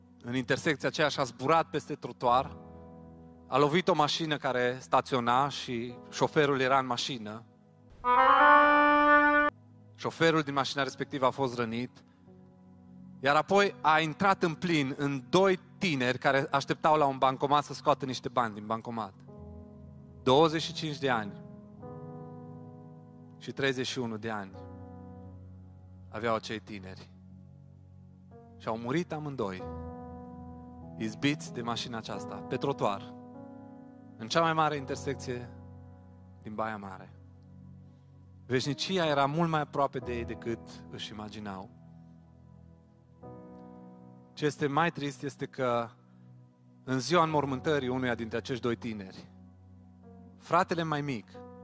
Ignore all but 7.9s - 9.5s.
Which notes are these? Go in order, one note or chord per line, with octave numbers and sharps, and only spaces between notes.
B3
C4
C#4
D4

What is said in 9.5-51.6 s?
Șoferul din mașina respectivă a fost rănit. Iar apoi a intrat în plin în doi tineri care așteptau la un bancomat să scoată niște bani din bancomat. 25 de ani și 31 de ani aveau acei tineri. Și au murit amândoi, izbiți de mașina aceasta, pe trotuar, în cea mai mare intersecție din Baia Mare. Veșnicia era mult mai aproape de ei decât își imaginau. Ce este mai trist este că în ziua înmormântării unuia dintre acești doi tineri, fratele mai mic,